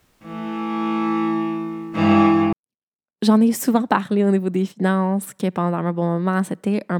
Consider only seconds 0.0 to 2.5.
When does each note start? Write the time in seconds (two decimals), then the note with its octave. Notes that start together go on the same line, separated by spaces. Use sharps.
0.23 E3 A3
1.93 G2 E3 G#3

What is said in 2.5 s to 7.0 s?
j'en ai souvent parlé au niveau des finances, que pendant un bon moment, c'était un